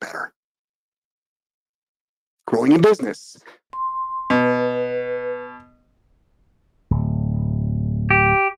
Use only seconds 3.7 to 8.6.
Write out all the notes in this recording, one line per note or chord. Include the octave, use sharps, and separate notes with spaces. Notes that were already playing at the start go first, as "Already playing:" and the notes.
C6
B2 B4
D1
G4